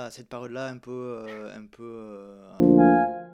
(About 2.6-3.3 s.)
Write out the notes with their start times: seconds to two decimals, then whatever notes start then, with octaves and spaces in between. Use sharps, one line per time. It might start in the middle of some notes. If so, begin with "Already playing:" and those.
Already playing: D2 D3 F3 A#3
2.77 F5 G#5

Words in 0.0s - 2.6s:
à cette période-là, un peu, un peu